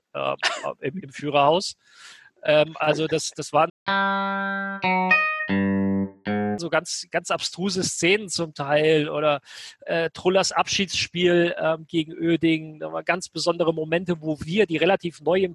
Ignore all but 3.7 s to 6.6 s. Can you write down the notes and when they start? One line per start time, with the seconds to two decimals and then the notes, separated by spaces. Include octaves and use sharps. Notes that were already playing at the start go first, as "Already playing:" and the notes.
3.88 G3
4.84 F#3
5.11 D#5
5.49 G2
6.27 G#2